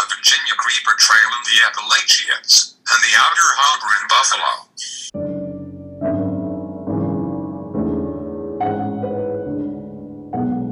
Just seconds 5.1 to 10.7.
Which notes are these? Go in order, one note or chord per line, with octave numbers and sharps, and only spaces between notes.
F#1 F#2 D3 D5
G#1 F#2 D3 E5
G#1 F#2 C#3 E3
E2 D3 A3 C#4
A1 G#2 G#3 C#4 F#5
B4
D2 D3 G#3
B1 B2 G#3 B3 F#5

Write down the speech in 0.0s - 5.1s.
Virginia Creeper Trail in the Appalachians, and the Outer Harbor in Buffalo.